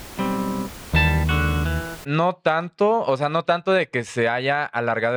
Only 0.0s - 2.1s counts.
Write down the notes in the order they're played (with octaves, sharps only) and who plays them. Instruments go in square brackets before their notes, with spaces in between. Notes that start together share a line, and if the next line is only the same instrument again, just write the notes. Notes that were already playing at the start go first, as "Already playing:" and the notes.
[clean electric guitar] B1 G3 C4
[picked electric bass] D#2 [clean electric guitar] E3 G3 A5
[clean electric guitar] C#2 D3 F#4
E3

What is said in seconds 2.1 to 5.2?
no tanto, o sea, no tanto de que se haya alargado